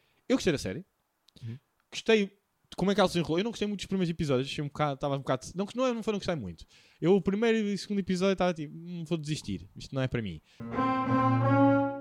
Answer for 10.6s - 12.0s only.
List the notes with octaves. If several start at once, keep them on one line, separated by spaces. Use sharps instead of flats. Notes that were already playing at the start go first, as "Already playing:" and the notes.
Already playing: A#2
C4
A#2 C4
C#4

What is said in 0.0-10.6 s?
Eu gostei da série. Uhum. Gostei de como é que ela se enrolou. Eu não gostei muito dos primeiros episódios. Achei um bocado, estava um bocado. Não, não, não foi não gostei muito. Eu, o primeiro e o segundo episódio, estava tipo, "Hum, vou desistir. Isto não é para mim.